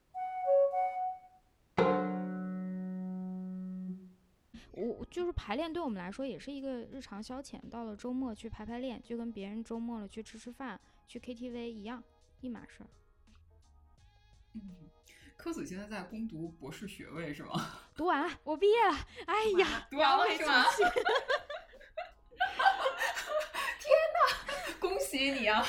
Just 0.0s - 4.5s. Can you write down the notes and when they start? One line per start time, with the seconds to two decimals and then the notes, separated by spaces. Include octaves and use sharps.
0.15 F#5
0.46 C#5
0.72 F#5
1.78 D3 F#3 A#4 C5